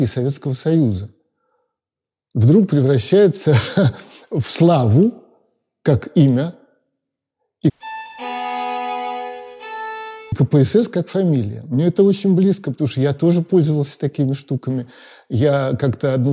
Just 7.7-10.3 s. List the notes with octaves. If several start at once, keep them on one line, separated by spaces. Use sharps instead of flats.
A5
B3 G#4
A4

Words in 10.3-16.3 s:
КПСС как фамилия. Мне это очень близко, потому что я тоже пользовался такими штуками. Я как-то одну